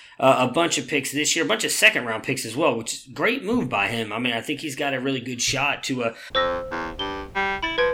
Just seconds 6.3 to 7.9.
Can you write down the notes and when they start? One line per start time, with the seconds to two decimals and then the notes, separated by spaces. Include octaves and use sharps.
6.35 F2 C5 E6 A#6
6.71 E2
6.99 G2 G7
7.36 G3
7.63 E4 B5 A6
7.78 F3 B4 G#6 D7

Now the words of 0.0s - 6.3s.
uh, a bunch of picks this year, a bunch of second round picks as well, which is great move by him. I mean, I think he's got a really good shot to uh,